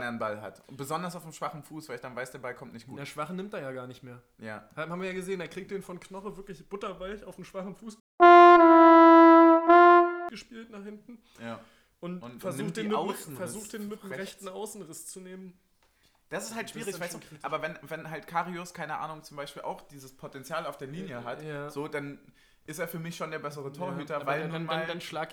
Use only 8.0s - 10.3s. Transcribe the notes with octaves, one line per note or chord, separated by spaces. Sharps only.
F4
E4
F4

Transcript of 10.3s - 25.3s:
gespielt nach hinten. Ja. Und, und versucht, den mit, versucht den mit dem rechten Außenriss zu nehmen. Das ist halt schwierig, weißt du, aber wenn, wenn halt Karius, keine Ahnung, zum Beispiel auch dieses Potenzial auf der Linie hat, ja. so, dann ist er für mich schon der bessere Torhüter, ja, weil dann, dann, dann, dann, schlag